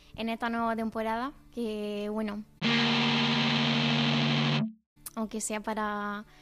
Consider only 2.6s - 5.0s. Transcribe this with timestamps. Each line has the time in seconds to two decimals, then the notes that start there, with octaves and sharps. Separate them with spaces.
2.62 D2 A#3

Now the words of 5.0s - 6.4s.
aunque sea para,